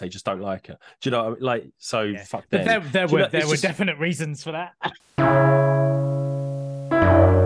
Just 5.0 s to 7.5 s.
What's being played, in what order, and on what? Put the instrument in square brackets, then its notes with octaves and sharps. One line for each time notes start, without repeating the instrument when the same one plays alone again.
[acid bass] C#3 [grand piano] E4
[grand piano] E4
[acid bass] F#2 [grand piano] D4